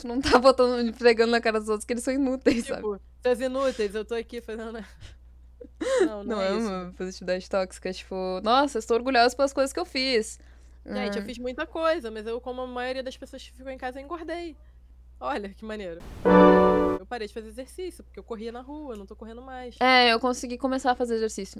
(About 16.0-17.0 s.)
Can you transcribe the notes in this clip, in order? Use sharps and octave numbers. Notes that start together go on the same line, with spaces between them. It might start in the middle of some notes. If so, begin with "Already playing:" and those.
F#3 D4 A4 B4 D5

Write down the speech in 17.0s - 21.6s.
Eu parei de fazer exercício, porque eu corria na rua, não tô correndo mais. É, eu consegui começar a fazer exercício.